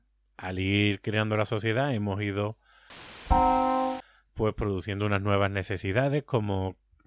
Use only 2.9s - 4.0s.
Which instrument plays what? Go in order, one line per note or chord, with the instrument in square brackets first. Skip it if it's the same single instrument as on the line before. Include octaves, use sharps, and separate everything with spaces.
[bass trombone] C4 [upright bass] D#4 [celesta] F#5 G5 A#5